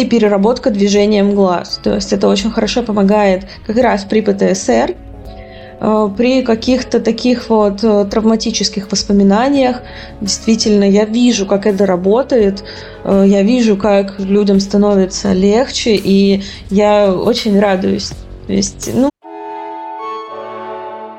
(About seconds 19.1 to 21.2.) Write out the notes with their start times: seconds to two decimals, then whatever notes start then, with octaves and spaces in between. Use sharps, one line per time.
19.25 E4 G#4 F#5 A5
19.99 A4 C#6
20.30 A2 A3 F#4 C#5 D5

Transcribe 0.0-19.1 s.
и переработка движением глаз. То есть это очень хорошо помогает как раз при ПТСР. э, при каких-то таких вот э, травматических воспоминаниях. Действительно, я вижу, как это работает, я вижу, как людям становится легче, и я очень радуюсь. То есть, ну,